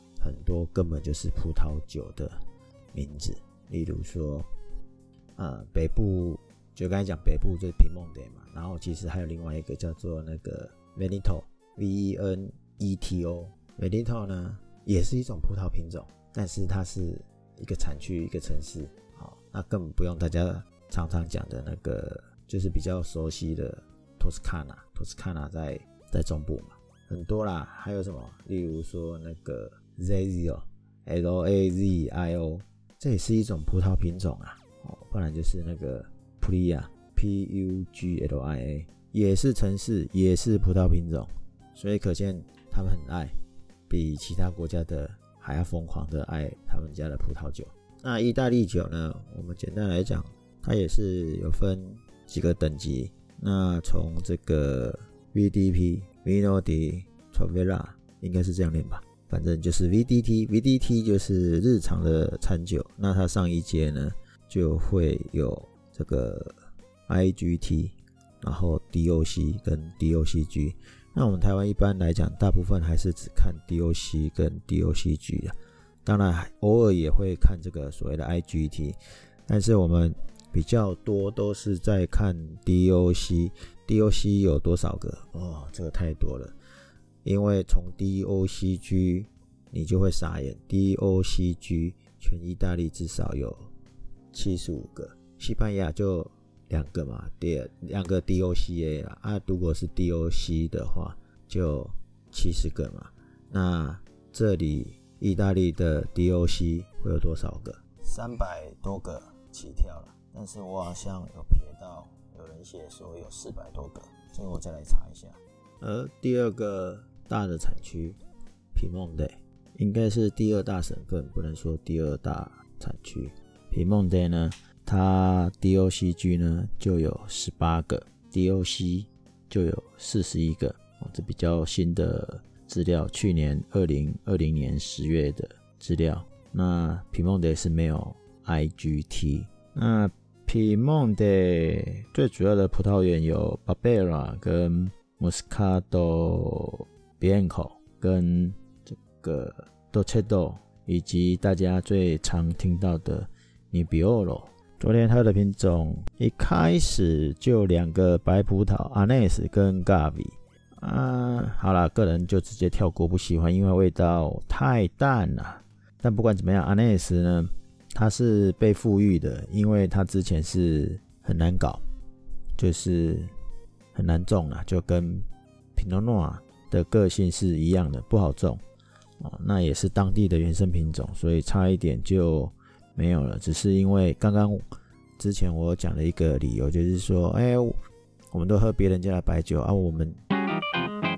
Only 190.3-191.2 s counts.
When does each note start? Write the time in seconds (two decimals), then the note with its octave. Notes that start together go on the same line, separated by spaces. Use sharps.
190.31 G3 C#4 F#4 G#4
190.47 E3 G3 D#4 F4 G4
190.62 D5
190.74 E2 C3 F3 F4 B4 G5
190.86 G#3
191.02 F#2 E3 G#3 E4 C5 G5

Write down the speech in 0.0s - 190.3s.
很多根本就是葡萄酒的名字，例如说，呃，北部 就刚才讲北部就是皮蒙德嘛，然后其实还有另外一个叫做那个 Veneto，V E N E T O，Veneto 呢也是一种葡萄品种，但是它是 一个产区一个城市，好，那根本不用大家常常讲的那个，就是比较熟悉的托斯卡纳，托斯卡纳在在中部嘛。很多啦，还有什么？例如说那个 Lazio，L A Z I O，这也是一种葡萄品种啊。哦，不然就是那个 Puglia，P U G L I A，也是城市，也是葡萄品种。所以可见他们很爱，比其他国家的还要疯狂的爱他们家的葡萄酒。那意大利酒呢？我们简单来讲，它也是有分几个等级。那从这个 V D P。Vino di Trovella 应该是这样念吧，反正就是 VDT，VDT 就是日常的餐酒。那它上一阶呢就会有这个 IGT，然后 DOC 跟 DOCG。那我们台湾一般来讲，大部分还是只看 DOC 跟 DOCG 的，当然偶尔也会看这个所谓的 IGT，但是我们比较多都是在看 DOC。DOC 有多少个？哦，这个太多了，因为从 DOCG 你就会傻眼，DOCG 全意大利至少有 七十五个，西班牙就 两个嘛，第两个 DOCA 啦，啊，如果是 DOC 的话 就七十个嘛，那这里 意大利的 DOC 会有多少个？三百多个起跳了，但是我好像有瞥到。有人写说有四百多个，所以我再来查一下。而第二个大的产区，皮蒙德，应该是第二大省份，不能说第二大产区。皮蒙德呢，它 DOCG 呢就有十八个，DOC 就有四十一个。哦，这比较新的资料，去年二零二零年十月的资料。那皮蒙德是没有 IGT，那。皮蒙的 最主要的葡萄园有 Barbera 跟 Moscato Bianco 跟 这个 Dolcetto 以及大家最常听到的 Nebbiolo。昨天喝的品种一开始就两个白葡萄，Anes 跟 Gavi。啊，好了，个人就直接跳过，不喜欢，因为味道太淡了。但不管怎么样，Anes 呢，它是被富裕的，因为它之前是很难搞，就是很难种了，就跟 Pinot Noir 的个性是一样的，不好种哦。那也是当地的原生品种，所以差一点就没有了。只是因为刚刚之前我讲了一个理由，就是说，哎，我们都喝别人家的白酒啊，我们。